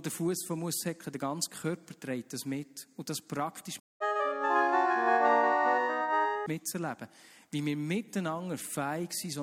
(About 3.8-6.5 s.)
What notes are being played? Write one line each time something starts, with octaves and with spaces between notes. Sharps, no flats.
G#4 D#5
D#5
D5
C#4
A5
F4
G#5
F#4 A5
G#5
A#3
G#5
D4
A#5
F#4
B3
D#4
G#4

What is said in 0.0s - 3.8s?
der Fuß, der muss säckeln, der ganze Körper trägt das mit. Und das praktisch